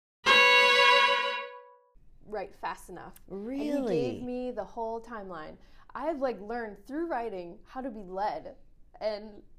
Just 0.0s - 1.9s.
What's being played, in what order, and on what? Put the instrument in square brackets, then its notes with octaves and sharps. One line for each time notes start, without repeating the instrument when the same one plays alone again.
[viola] B4 C#5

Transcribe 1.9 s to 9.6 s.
write fast enough. And he Really? gave me the whole timeline. I've like learned through writing how to be led. And